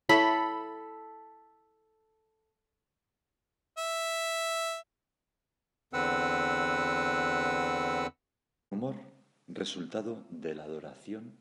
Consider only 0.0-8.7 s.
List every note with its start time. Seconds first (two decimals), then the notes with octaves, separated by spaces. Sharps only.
0.09 E4 A4 C#5 B5
3.78 E5
5.93 E2 D3 C4 B4 F#5 E6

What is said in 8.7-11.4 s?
humor resultado de la adoración